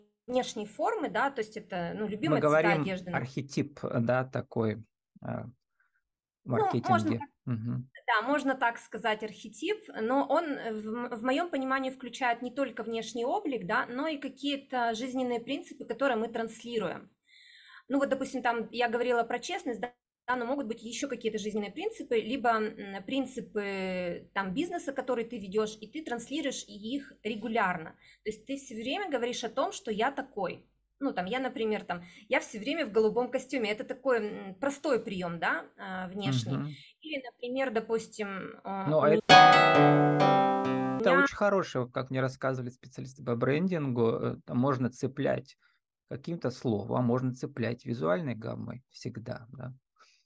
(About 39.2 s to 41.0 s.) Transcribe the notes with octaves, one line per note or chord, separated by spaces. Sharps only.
D#3 F#3 B3 F#5 G#5
E5 F#5
D3
G3 C4
C3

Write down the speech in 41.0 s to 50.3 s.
это очень хорошее, как мне рассказывали специалисты по брендингу, э, можно цеплять каким-то словом, можно цеплять визуальной гаммой всегда, да.